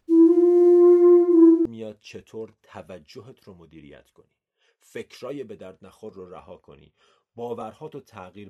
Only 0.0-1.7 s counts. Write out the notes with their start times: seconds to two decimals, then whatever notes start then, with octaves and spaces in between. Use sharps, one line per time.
0.09 E4
0.27 F4
1.31 E4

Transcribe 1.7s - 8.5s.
میاد چطور توجهت رو مدیریت کنی. فکرای به درد نخور رو رها کنی. باورهات رو تغییر